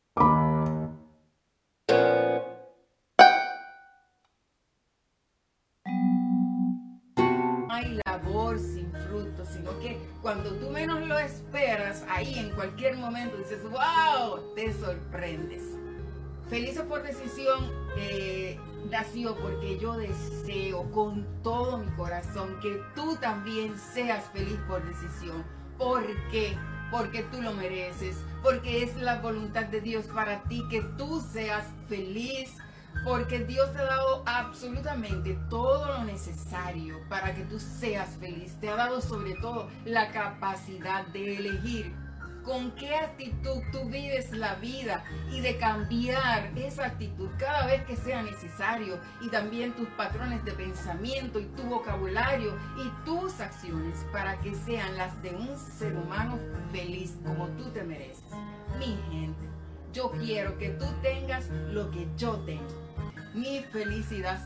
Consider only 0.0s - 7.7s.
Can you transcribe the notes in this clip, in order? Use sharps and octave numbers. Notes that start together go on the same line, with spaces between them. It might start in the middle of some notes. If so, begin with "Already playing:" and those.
D#2 B5 D6
A#2 F3 B3 C#4
F#5 G5
F#3 G3 B3
C3 B3 F#4 A5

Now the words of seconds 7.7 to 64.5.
hay labor sin fruto, sino que cuando tú menos lo esperas, ahí en cualquier momento dices, wow, te sorprendes. Felices por decisión eh, nació porque yo deseo con todo mi corazón que tú también seas feliz por decisión ¿Por qué? Porque tú lo mereces, porque es la voluntad de Dios para ti que tú seas feliz Porque Dios te ha dado absolutamente todo lo necesario para que tú seas feliz. Te ha dado sobre todo la capacidad de elegir con qué actitud tú vives la vida y de cambiar esa actitud cada vez que sea necesario y también tus patrones de pensamiento y tu vocabulario y tus acciones para que sean las de un ser humano feliz como tú te mereces. Mi gente, yo quiero que tú tengas lo que yo tengo. Mi felicidad,